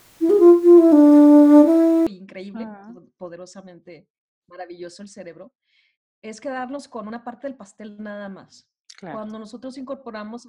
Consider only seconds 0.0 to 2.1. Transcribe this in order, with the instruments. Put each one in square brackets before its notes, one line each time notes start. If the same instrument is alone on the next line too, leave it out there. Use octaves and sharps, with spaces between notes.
[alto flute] E4
G#4
F4
F4
E4
D4
E4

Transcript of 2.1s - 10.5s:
e increíble, poderosamente maravilloso el cerebro, es quedarnos con una parte del pastel nada más. Cuando nosotros incorporamos